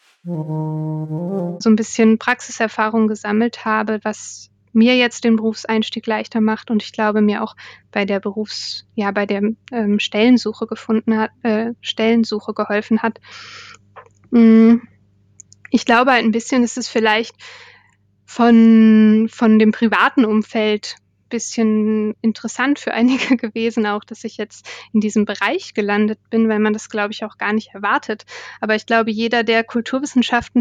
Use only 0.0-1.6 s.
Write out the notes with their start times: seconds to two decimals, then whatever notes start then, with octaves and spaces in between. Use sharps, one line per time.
0.25 F3
0.35 D#3
0.46 D#3
1.08 D#3
1.18 F3
1.29 G3
1.39 F3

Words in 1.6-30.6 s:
so ein bisschen Praxiserfahrung gesammelt habe, was mir jetzt den Berufseinstieg leichter macht und ich glaube mir auch bei der Berufs, ja, bei der ähm, Stellensuche gefunden hat, äh, Stellensuche geholfen hat. Mm, ich glaube halt ein bisschen ist es vielleicht von, von dem privaten Umfeld bisschen interessant für einige gewesen, auch dass ich jetzt in diesem Bereich gelandet bin, weil man das, glaube ich, auch gar nicht erwartet. Aber ich glaube, jeder, der Kulturwissenschaften